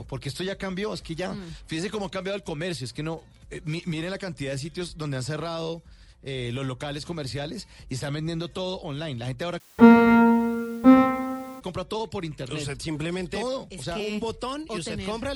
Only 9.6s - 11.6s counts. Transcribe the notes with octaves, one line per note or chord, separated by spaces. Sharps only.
A#3
C4